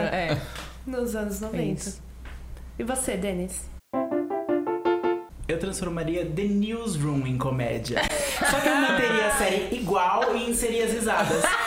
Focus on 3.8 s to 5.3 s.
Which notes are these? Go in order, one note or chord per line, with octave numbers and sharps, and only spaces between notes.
C4 E4
D4 F4
E4 G4
D4 F4
F4 A4
F4 A4
F4 A4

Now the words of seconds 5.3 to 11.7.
Eu transformaria The Newsroom em comédia. Só que eu manteria a série igual e inseria as risadas.